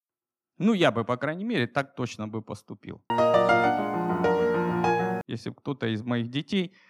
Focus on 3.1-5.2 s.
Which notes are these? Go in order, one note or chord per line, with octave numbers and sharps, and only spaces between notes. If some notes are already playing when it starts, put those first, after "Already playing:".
Already playing: A#2 A#5
A#3 D#5
F#3 D5
A#2 F5
D4 F#5
G#3
F3
F#2
D4 A#4
A#3
F3
A#2
A#3 G#5
F#3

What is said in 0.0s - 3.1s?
Ну, я бы, по крайней мере, так точно бы поступил.